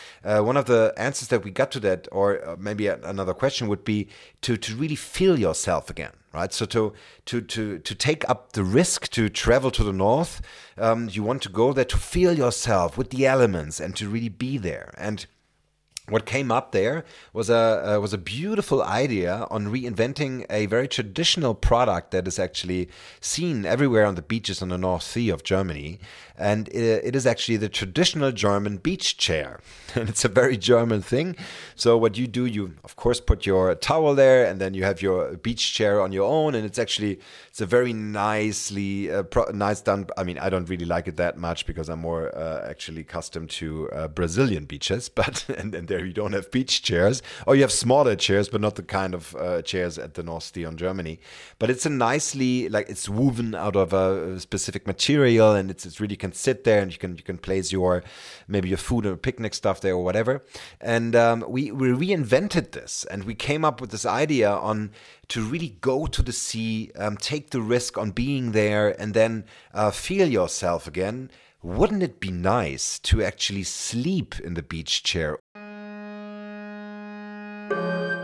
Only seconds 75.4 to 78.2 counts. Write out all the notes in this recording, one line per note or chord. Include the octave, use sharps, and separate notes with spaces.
G#3 D#5
F3 G#4 C#5 G6